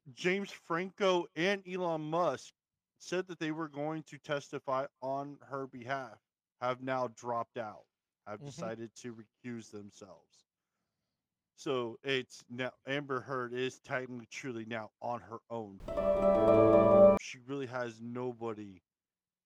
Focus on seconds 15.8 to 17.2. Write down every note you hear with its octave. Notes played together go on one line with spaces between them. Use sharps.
E5
G3 D5
G3
E5
A2
D5
A2
G3 D5
G3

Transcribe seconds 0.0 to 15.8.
James Franco and Elon Musk said that they were going to testify on her behalf, have now dropped out, have Mhm. decided to recuse themselves. So it's now Amber Heard is technically truly now on her own.